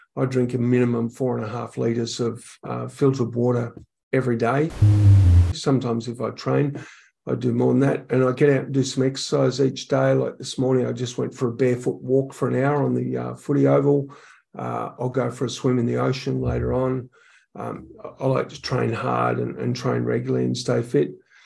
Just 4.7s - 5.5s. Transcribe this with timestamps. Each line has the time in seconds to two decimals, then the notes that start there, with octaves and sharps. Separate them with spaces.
4.82 G#2
5.04 G2
5.24 F2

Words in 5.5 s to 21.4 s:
Sometimes if I train, I do more than that. And I get out and do some exercise each day. Like this morning, I just went for a barefoot walk for an hour on the uh, footy oval. Uh, I'll go for a swim in the ocean later on. Um, I like to train hard and, and train regularly and stay fit.